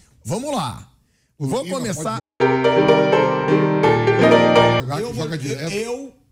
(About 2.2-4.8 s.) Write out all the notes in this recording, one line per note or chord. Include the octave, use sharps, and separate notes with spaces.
C3 G4 A#4
A#4 D5
D#3 G3
A#4 D5
C3 A4 C5
D#3 G3
A#2 A4
G4
F3 A#3 D#4 D#5
A#4 D5
A#2 A#4 D5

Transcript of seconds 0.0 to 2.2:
vamos lá. O vou Lima começar.